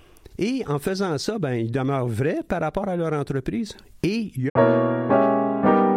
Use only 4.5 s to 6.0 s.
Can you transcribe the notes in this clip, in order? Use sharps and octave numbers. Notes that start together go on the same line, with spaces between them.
B2 A#3 E4 A#4 C#5
G#3 C#4 G4 C#5 E5
G3 B3 D#4 G4 A#4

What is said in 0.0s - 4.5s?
Et en faisant ça, ben, ils demeurent vrais par rapport à leur entreprise et ils